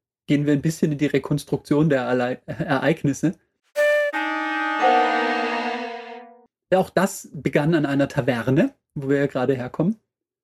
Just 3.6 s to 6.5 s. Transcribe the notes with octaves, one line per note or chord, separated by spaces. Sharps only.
D5
D4 D#4 G#5
A#3 B3 C5 F#5 D6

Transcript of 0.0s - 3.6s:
gehen wir ein bisschen in die Rekonstruktion der Ereignisse.